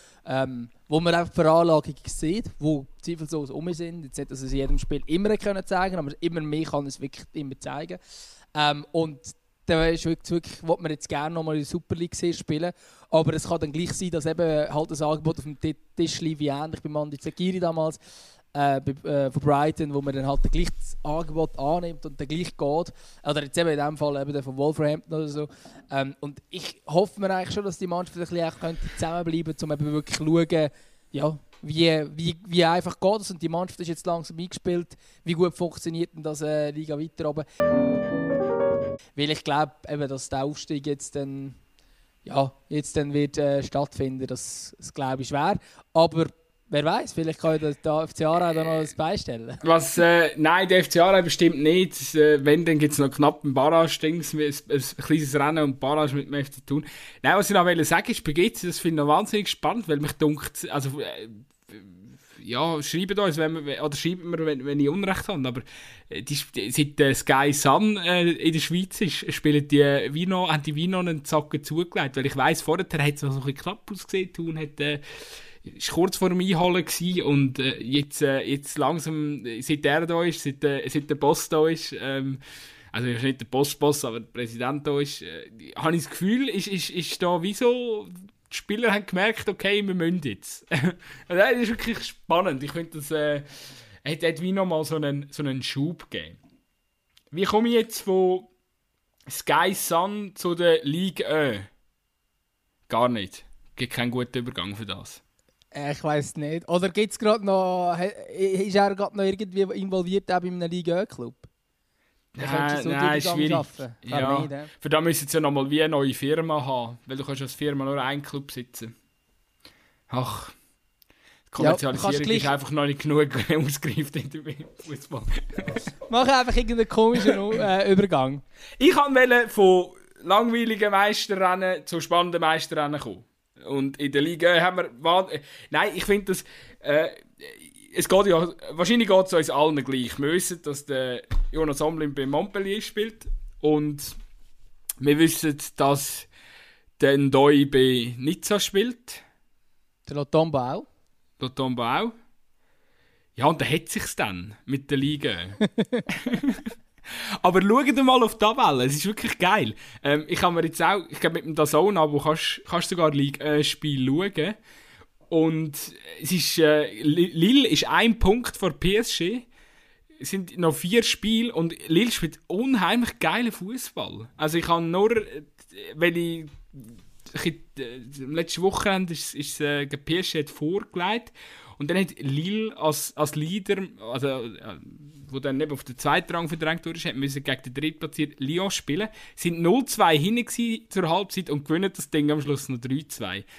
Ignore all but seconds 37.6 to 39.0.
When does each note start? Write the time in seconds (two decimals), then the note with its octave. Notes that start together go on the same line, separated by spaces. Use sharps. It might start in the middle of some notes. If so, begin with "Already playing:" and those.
Already playing: E1 D5
37.70 E2 C#3
37.90 C#2
38.10 C#3 E3
38.30 B1 C#5
38.40 G4
38.49 B2 A#4
38.60 C#5
38.70 F#1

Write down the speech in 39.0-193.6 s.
Weil ich glaube, dass der Aufstieg jetzt dann ja, jetzt dann wird äh, stattfinden, das, das glaube ich schwer. Aber Wer weiß, vielleicht kann der, der FC Aarau da noch etwas beistellen. Was, äh, nein, der FC bestimmt nicht. Äh, wenn, dann gibt es noch knapp einen Barrage-Dings, ein, ein, kleines Rennen und Barrage mit dem FC tun. Nein, was ich noch wollte sagen ist, bei GC, das finde ich noch wahnsinnig spannend, weil mich dunkt, also, äh, ja, schreibt uns, wenn wir, oder schreibt mir, wenn, wenn ich Unrecht habe, aber äh, die, seit äh, Sky Sun äh, in der Schweiz ist, spielen die Vino, haben die Vino einen Zacken zugelegt, weil ich weiss, vorher hat es noch so ein bisschen knapp ausgesehen, tun hat, äh, ist kurz vor dem Einholen gewesen und äh, jetzt, äh, jetzt langsam, seit er da ist, seit, äh, seit der Boss da ist, ähm, also nicht der Boss-Boss, aber der Präsident da ist, äh, habe ich das Gefühl, ist, ist, ist da wie so, die Spieler haben gemerkt, okay, wir müssen jetzt. das ist wirklich spannend. Ich finde, das äh, hat, hat wie nochmal so einen, so einen Schub gegeben. Wie komme ich jetzt von Sky Sun zu der Ligue Ö? Gar nicht. Gibt keinen guten Übergang für das. Äh, ich weiß nicht. Oder gibt es gerade noch. Ist er gerade noch irgendwie involviert auch bei einem Liga-Club? Nein, so nein, schwierig. Ja. Nicht, ja. Für da müssen sie ja nochmal wie eine neue Firma haben, weil du kannst als Firma nur einen Club sitzen. Ach, die Kommerzialisierung ja, ist einfach noch nicht genug ausgereift in Fußball. Mach einfach irgendeinen komischen äh, Übergang. Ich wollte von langweiligen Meisterrennen zu spannenden Meisterrennen kommen. Und in der Liga haben wir. Nein, ich finde das. Äh, es geht ja. Wahrscheinlich geht es uns allen gleich. Wir wissen, dass der Jonas Omlin bei Montpellier spielt. Und wir wissen, dass der Ndoi bei Nizza spielt. Der Lotombo auch. Lotombo auch. Ja, und da hat sich's dann mit der Liga. Aber schaut mal auf die Tabelle, es ist wirklich geil. Ähm, ich habe mir jetzt auch, ich glaube mit dem Dazone Abo kannst, kannst sogar Liga-Spiel äh, schauen. Und es ist, äh, Lille ist ein Punkt vor PSG. Es sind noch vier Spiele und Lille spielt unheimlich geilen Fußball. Also ich kann nur, äh, wenn ich, ich äh, letzte Wochenende ist, ist äh, PSG vorgelegt und dann hat Lille als, als Leader, also, äh, wo dann eben auf den zweiten Rang verdrängt wurde, hat müssen gegen den drittplatzierten Lyon spielen. Sind 0-2 hinten zur Halbzeit und gewinnen das Ding am Schluss noch 3-2.